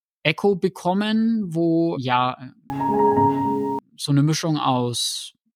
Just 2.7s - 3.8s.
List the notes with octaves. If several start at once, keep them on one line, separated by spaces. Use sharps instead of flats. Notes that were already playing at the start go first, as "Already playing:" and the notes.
Already playing: C#3 G#5
A#5
G#3
G#5
A#5
G#5
C#3 A#5
G#3